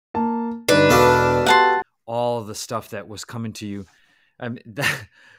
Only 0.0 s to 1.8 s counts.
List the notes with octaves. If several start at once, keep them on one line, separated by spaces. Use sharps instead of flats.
A#3 A5
G2 D3 D4 D#4 B4
E1 B2 A4 F5 D6
G4 F#5 A5 C6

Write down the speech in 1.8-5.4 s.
all the stuff that was coming to you, I mean, that,